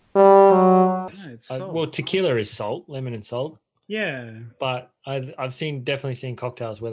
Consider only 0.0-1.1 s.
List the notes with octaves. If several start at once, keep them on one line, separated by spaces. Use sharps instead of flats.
G3
F#3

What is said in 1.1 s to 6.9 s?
both. No, Uh, well, tequila is salt, lemon and salt. Yeah. But I've I've seen definitely seen cocktails where